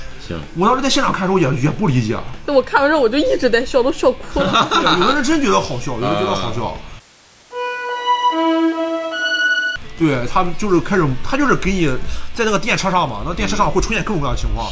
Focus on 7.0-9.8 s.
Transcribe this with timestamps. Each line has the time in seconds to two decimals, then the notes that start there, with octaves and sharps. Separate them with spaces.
7.53 B4
7.91 B5
8.33 E4
8.75 E5
9.14 F#6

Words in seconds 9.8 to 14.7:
对他们就是开始，他就是给你在那个电车上嘛，那个电车上会出现各种各样的情况。